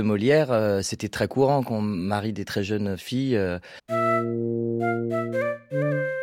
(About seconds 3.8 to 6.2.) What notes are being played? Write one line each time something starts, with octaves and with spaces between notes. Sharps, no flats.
A#2 E5
F5
E5
C5
D5
D3 C5
D5
C5